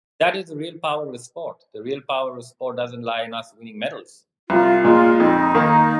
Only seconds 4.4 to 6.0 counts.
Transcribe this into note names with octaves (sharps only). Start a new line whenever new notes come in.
C2 F4
A#2 G#3 F4
F2 D#4
D#3 A#3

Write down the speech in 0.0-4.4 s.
That is the real power of sport. The real power of sport doesn't lie in us winning medals.